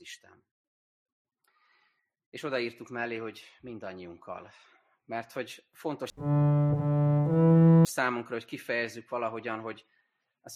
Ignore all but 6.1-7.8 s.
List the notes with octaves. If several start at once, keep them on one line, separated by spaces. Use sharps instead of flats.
D3
D3
E3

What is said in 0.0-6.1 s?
Isten. És odaírtuk mellé, hogy mindannyiunkkal. Mert hogy fontos